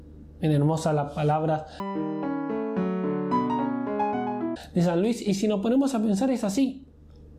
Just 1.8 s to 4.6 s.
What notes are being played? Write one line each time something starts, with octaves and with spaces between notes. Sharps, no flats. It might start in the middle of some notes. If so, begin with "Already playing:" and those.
Already playing: G3 B5
D#3
C#4
A3
F#3
D3
B2 B5
A#5
C#4
G#3
G#5
B2 F#5
G#5
E4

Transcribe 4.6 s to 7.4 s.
de San Luis, y si nos ponemos a pensar es así.